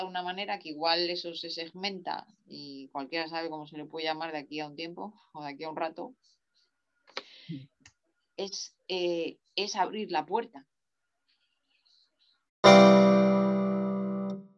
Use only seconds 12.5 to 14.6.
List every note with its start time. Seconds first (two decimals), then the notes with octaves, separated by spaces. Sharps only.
12.64 C2 E3 G3 C4 F5 G5